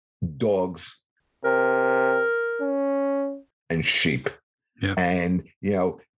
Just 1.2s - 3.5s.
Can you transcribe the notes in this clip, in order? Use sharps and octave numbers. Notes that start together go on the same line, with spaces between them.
C3 A#4
C#4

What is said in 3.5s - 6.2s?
and sheep. Yeah. and you know